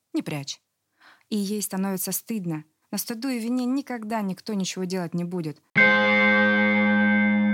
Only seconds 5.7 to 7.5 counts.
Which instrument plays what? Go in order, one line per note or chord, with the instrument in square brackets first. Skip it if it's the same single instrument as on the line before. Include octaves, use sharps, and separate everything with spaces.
[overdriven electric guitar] G#3 C5 [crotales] G6 C7 C#7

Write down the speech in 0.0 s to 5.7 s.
Не прячь. И ей становится стыдно. На стыду и вине никогда никто ничего делать не будет.